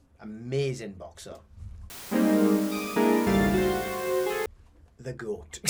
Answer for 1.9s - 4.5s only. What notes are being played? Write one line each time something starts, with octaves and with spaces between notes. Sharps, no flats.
G3 G#3 A#3 C4 D#4
D6 D#6 D7
G#3 A#3 D4 E4 A#4
G#1 C#2 G3 A3 F5 A6
F#4 C5
G#4 A4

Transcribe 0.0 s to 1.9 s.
amazing boxer,